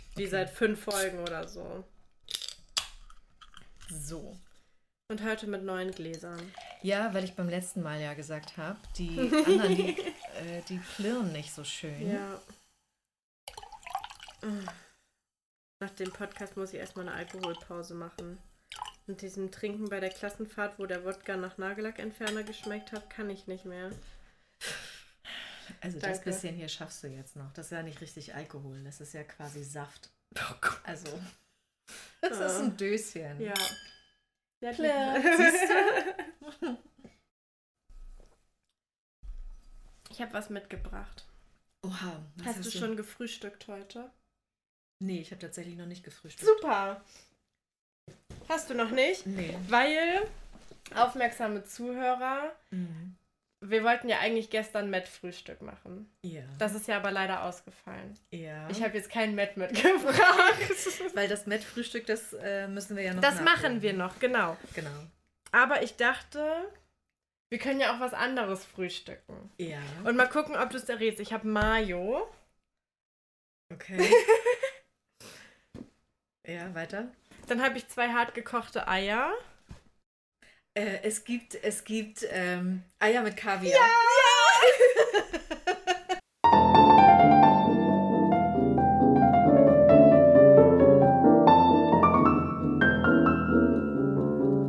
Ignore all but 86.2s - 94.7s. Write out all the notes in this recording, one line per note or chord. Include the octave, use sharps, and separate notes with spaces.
A#5
E1 A5
D2 D3 A5
A5
E1 G5
F5
D2 D3 F5
G5
G1 A5
G2 E3 A#3
G1
G2 E3 A#3
E1 F5
E2 C#3 G3
E1 G5
E2 C#3 G3
G5
E1 F5
F5
D2 D3 A3 C#4 D5
C#5
E1 D5
D2 D3 A3 C#4 E5
F2 D5
C#3 G3 D5
F2 A4
C#3 G3 C#5
F2 G5
E3 A#3 D4
F2 A5
E3 A#3 D4
F1 A#5
D6
E2 D3 C#6
E6
F1
E2 D3
E1 G6
E2 E3 A#3 C#4 F6
E1 E6
E2 E3 A#3 C#4
D2
C#3 G3
D2
C#3 G3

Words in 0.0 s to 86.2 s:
Wie Okay. seit fünf Folgen oder so. So. Und heute mit neuen Gläsern. Ja, weil ich beim letzten Mal ja gesagt habe, die anderen, die, äh, die plirren nicht so schön. Ja. Nach dem Podcast muss ich erstmal eine Alkoholpause machen. Mit diesem Trinken bei der Klassenfahrt, wo der Wodka nach Nagellackentferner geschmeckt hat, kann ich nicht mehr. Also das Danke. bisschen hier schaffst du jetzt noch. Das ist ja nicht richtig Alkohol, das ist ja quasi Saft. Oh Gott. Also, das ist ein Döschen. Ja. ja siehst Ich habe was mitgebracht. Oha, was hast, du schon gefrühstückt heute? Nee, ich habe tatsächlich noch nicht gefrühstückt. Super. Hast du noch nicht? Nee. Weil, aufmerksame Zuhörer, Mhm. wir wollten ja eigentlich gestern Met-Frühstück machen. Ja. Das ist ja aber leider ausgefallen. ja. Ich habe jetzt kein Met mitgebracht. Weil das Met-Frühstück, das äh, müssen wir ja noch das machen wir noch, genau. Genau. Aber ich dachte, wir können ja auch was anderes frühstücken. Ja. Und mal gucken, ob du es errätst. Ich habe Mayo. Okay. ja, weiter. Dann habe ich zwei hart gekochte Eier. Äh, es gibt, es gibt ähm, Eier mit Kaviar.